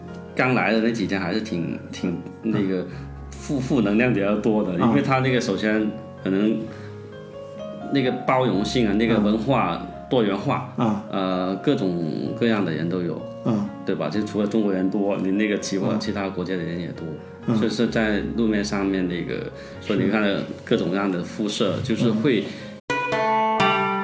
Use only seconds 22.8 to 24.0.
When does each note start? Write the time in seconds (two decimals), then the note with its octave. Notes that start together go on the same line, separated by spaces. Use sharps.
22.90 B4
23.12 A3
23.60 G3